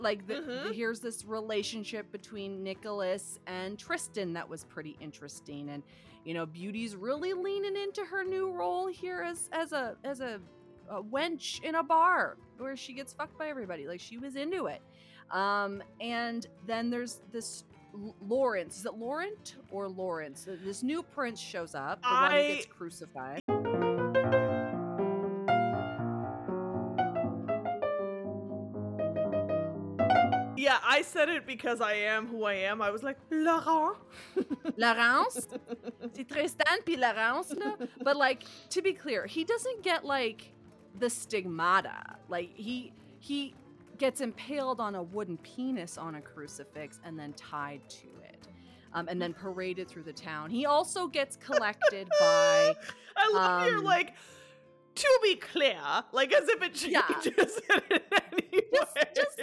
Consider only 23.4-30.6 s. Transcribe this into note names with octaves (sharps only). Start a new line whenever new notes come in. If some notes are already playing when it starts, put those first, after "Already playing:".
A1 G#4
A#4
F3
A#4
A#2 B4
C5
A#1
C5
A#1
F3
G3
G3
A#2 F5
A#1
A#2
A#1
F#3
A#1
F3 F#5
E5
A1
G#3 E5
F5
G#3
D5
G3
G#1
G#1
G#2
E3 D#5
D#5
G2
D#5
E3 D#5
G2
A1 E5
F#5
F5
A1
F#5